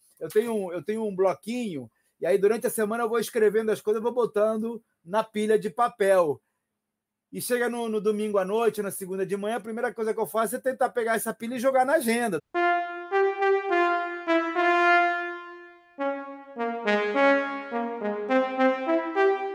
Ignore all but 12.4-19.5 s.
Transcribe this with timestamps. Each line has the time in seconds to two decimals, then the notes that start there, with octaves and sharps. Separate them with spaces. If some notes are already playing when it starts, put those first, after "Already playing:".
12.54 F4
13.12 G4
13.41 G4
13.70 F4
14.27 E4
14.56 F4
15.99 C#4
16.57 A#3
16.86 G#3
17.15 C#4
17.72 A#3
18.01 G#3
18.29 C4
18.59 C4
18.87 E4
19.16 G4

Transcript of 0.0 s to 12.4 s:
Eu tenho, eu tenho um bloquinho e aí durante a semana eu vou escrevendo as coisas, eu vou botando na pilha de papel. E chega no, no, domingo à noite, na segunda de manhã, a primeira coisa que eu faço é tentar pegar essa pilha e jogar na agenda.